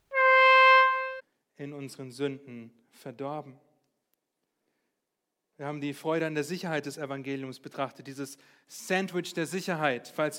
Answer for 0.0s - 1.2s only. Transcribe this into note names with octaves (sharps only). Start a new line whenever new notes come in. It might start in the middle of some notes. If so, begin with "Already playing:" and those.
C5